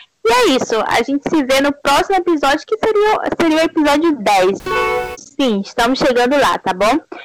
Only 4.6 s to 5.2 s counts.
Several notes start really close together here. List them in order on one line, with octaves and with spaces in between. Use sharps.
F#4 A4 B4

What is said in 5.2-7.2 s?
Sim, estamos chegando lá, tá bom?